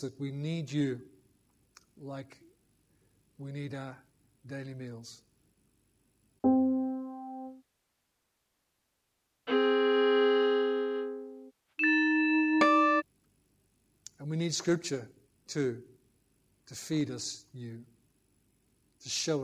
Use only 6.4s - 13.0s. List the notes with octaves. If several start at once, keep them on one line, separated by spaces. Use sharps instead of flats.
C4
C4 G#4
D#4 A6 E7
D5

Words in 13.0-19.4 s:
And we need Scripture too to feed us you, to show